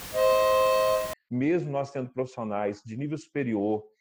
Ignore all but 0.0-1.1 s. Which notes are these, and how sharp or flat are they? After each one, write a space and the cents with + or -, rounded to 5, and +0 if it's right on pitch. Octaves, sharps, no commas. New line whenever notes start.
C5 +0 D#5 +25